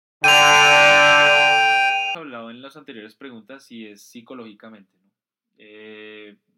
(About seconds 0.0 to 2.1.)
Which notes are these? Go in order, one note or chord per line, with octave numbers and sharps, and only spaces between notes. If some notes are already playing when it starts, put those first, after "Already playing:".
D3 G5 D#7 F7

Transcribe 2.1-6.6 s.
hablado en las anteriores preguntas y es psicológicamente. ¿no? Eh,